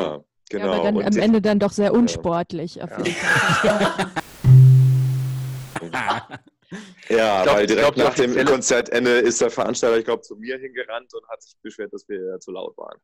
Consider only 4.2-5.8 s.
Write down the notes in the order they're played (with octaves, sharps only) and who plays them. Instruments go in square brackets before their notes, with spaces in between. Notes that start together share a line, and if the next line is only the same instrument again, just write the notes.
[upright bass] C3 D#4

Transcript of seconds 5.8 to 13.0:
ja glaub, weil direkt glaub, nach dem Konzertende ist der Veranstalter, ich glaube, zu mir hingerannt und hat sich beschwert, dass wir zu laut waren.